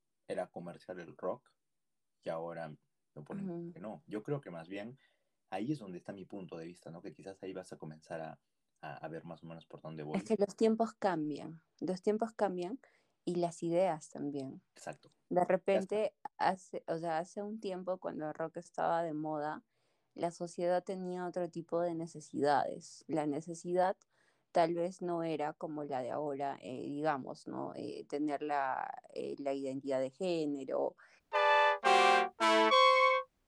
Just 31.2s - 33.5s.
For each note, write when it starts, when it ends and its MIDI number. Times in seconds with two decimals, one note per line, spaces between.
31.34 31.74 68
31.34 31.74 71
31.34 31.74 74
31.34 31.74 81
31.84 32.23 55
31.84 32.23 58
31.84 32.23 66
31.84 32.23 67
31.84 32.23 72
31.84 32.23 79
32.40 32.70 57
32.40 32.70 64
32.40 32.70 69
32.70 33.17 72
32.70 33.17 85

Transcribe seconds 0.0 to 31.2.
era comercial el rock y ahora lo ponen que no? Yo creo que más bien ahí es donde está mi punto de vista, ¿no? Que quizás ahí vas a comenzar a, a, a ver más o menos por dónde Es voy. que los tiempos cambian, los tiempos cambian y las ideas también. Exacto. De repente, hace, o sea, hace un tiempo cuando el rock estaba de moda, la sociedad tenía otro tipo de necesidades. La necesidad tal vez no era como la de ahora, eh, digamos, ¿no? Eh, tener la, eh, la identidad de género,